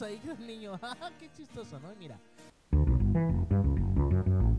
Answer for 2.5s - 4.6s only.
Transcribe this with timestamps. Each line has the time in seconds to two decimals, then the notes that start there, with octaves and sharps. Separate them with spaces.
2.73 D2
2.87 B1
3.00 G1
3.15 E3
3.29 F1
3.51 G2
3.64 C#2
3.77 F#1
3.96 C#2
4.11 F#2
4.26 F#2
4.40 A1